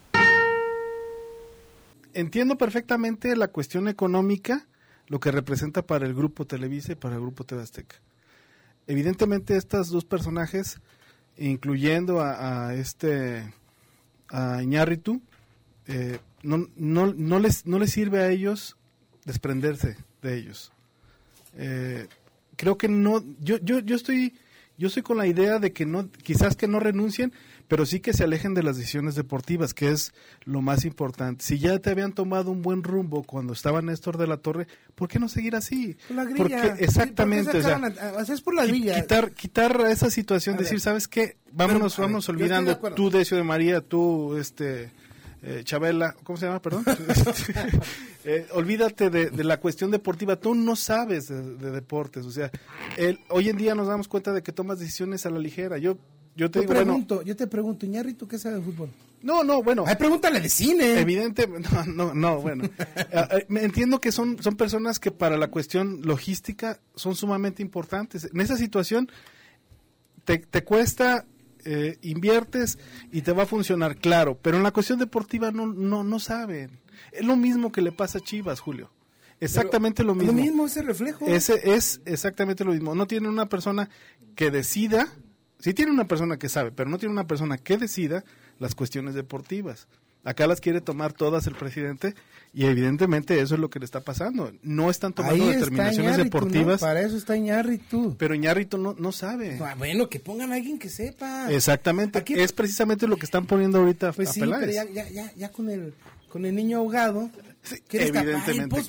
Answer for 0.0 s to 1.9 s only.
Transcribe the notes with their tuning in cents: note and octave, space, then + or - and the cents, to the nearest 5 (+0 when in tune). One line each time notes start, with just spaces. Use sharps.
A#4 -20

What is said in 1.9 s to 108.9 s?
entiendo perfectamente la cuestión económica, lo que representa para el grupo Televisa y para el grupo TV. Evidentemente estos dos personajes, incluyendo a, este a Iñárritu, eh, no, no, no, les, no les sirve a ellos desprenderse de ellos. Eh, creo que no, yo, yo, yo estoy yo estoy con la idea de que no, quizás que no renuncien, pero sí que se alejen de las decisiones deportivas, que es lo más importante. Si ya te habían tomado un buen rumbo cuando estaba Néstor de la Torre, ¿por qué no seguir así? La Porque exactamente, o sea, es por la grilla. Quitar, quitar esa situación, decir, ¿sabes qué? Vámonos, vamos olvidando, tú Decio de María, tú este eh, Chabela, ¿cómo se llama? Perdón. Eh, olvídate de, la cuestión deportiva. Tú no sabes de, deportes. O sea, el, hoy en día nos damos cuenta de que tomas decisiones a la ligera. Yo, yo te, digo, pregunto, yo te pregunto, ¿tú qué sabes de fútbol? No, no, bueno. Ay, pregúntale de cine. Evidente, no, no, no bueno. Eh, entiendo que son, son personas que para la cuestión logística son sumamente importantes. En esa situación te, te cuesta eh, inviertes y te va a funcionar, claro, pero en la cuestión deportiva no, no, no saben. Es lo mismo que le pasa a Chivas, Julio. Exactamente lo mismo. Lo mismo, ese reflejo. Ese es exactamente lo mismo. No tiene una persona que decida, sí tiene una persona que sabe, pero no tiene una persona que decida las cuestiones deportivas. Acá las quiere tomar todas el presidente y evidentemente eso es lo que le está pasando. No están tomando Ahí está determinaciones deportivas. Para eso está Iñárritu. Pero Iñárritu no, no sabe. Ah, Bueno, que pongan a alguien que sepa. Exactamente. Es precisamente lo que están poniendo ahorita Pues a sí, Peláez. pero ya, ya, ya, ya con el con el niño ahogado. ¿quieres tapar el evidentemente, pozo?